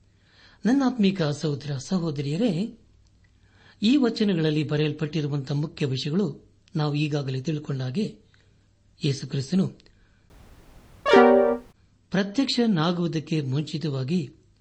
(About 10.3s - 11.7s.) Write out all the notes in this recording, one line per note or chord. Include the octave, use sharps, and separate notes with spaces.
B3 G4 A#4 C#5 D5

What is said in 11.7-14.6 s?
ಪ್ರತ್ಯಕ್ಷನಾಗುವುದಕ್ಕೆ ಮುಂಚಿತವಾಗಿ